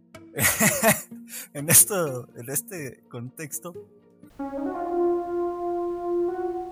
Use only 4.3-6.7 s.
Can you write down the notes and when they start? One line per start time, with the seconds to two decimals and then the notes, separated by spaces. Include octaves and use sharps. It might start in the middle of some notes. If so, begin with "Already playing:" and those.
4.39 C#4
4.57 D#4
4.66 F#4
4.74 F4
6.28 F#4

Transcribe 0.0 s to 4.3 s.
en, esto, en este contexto,